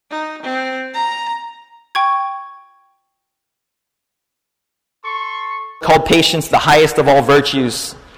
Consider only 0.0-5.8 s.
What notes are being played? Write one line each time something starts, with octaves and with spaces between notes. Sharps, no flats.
D#4
C4
A#5
G5 C#6 G#6
A4 C6 C#6